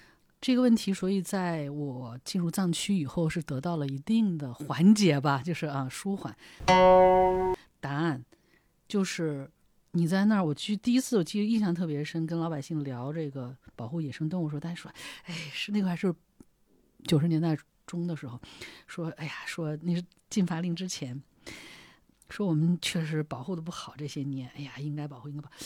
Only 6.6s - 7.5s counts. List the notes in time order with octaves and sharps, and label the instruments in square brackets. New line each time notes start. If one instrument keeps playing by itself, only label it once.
[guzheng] F#3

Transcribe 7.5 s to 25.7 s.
答案就是你在那儿，我去第一次，我记得印象特别深，跟老百姓聊这个保护野生动物的时候，大家说，哎，是那个还是九十年代中的时候，说，哎呀，说那是禁伐令之前。说我们确实保护的不好，这些年，哎呀，应该保护，应该保。